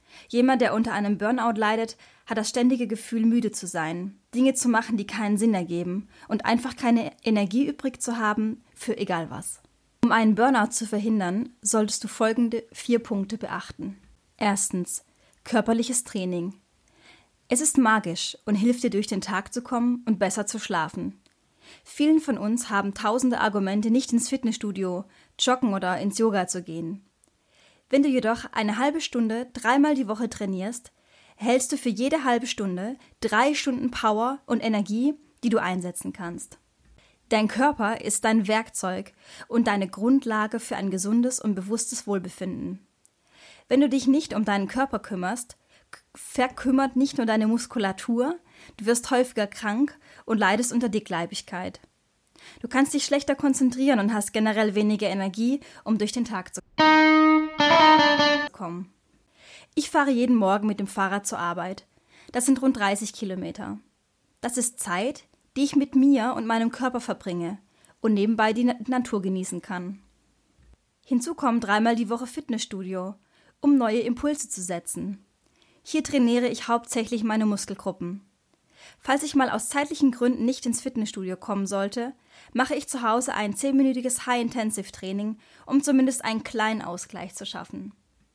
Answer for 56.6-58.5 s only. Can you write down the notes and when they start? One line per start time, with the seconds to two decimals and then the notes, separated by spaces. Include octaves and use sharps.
56.79 D#4
57.60 D4
57.70 E4
57.79 D#4
57.99 D4
58.19 D4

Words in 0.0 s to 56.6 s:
Jemand, der unter einem Burnout leidet, hat das ständige Gefühl, müde zu sein, Dinge zu machen, die keinen Sinn ergeben und einfach keine Energie übrig zu haben für egal was. Um einen Burnout zu verhindern, solltest du folgende vier Punkte beachten. Erstens, körperliches Training. Es ist magisch und hilft dir durch den Tag zu kommen und besser zu schlafen. Vielen von uns haben tausende Argumente, nicht ins Fitnessstudio, joggen oder ins Yoga zu gehen. Wenn du jedoch eine halbe Stunde dreimal die Woche trainierst, hältst du für jede halbe Stunde drei Stunden Power und Energie, die du einsetzen kannst. Dein Körper ist dein Werkzeug und deine Grundlage für ein gesundes und bewusstes Wohlbefinden. Wenn du dich nicht um deinen Körper kümmerst, verkümmert nicht nur deine Muskulatur, du wirst häufiger krank und leidest unter Dickleibigkeit. Du kannst dich schlechter konzentrieren und hast generell weniger Energie, um durch den Tag zu